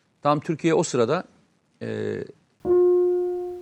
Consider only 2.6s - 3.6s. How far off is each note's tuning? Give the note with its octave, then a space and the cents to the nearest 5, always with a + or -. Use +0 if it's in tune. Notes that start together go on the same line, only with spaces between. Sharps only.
F4 +40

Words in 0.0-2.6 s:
Tam Türkiye o sırada e,